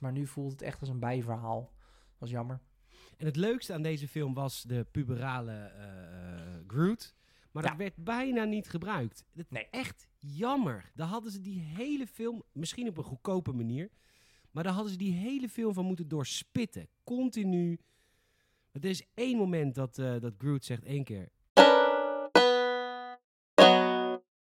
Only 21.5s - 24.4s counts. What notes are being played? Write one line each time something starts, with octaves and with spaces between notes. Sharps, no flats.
C#4 D4 A#4 B4
B3 B4
F#3 B3 C4 C#5 D#5